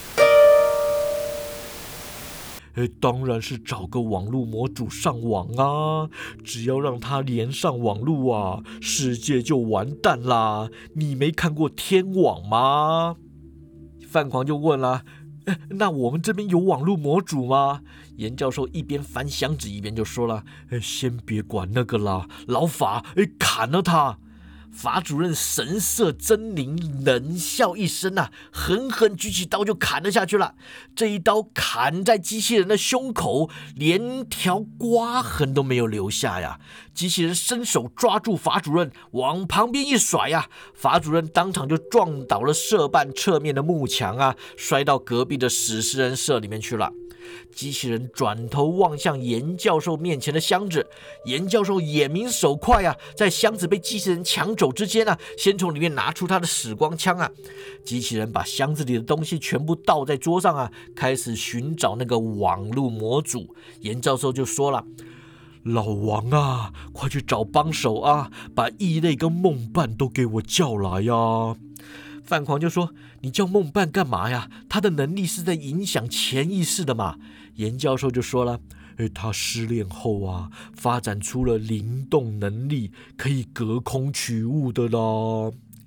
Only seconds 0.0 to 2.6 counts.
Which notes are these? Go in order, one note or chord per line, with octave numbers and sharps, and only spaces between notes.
A#4 D5 D#5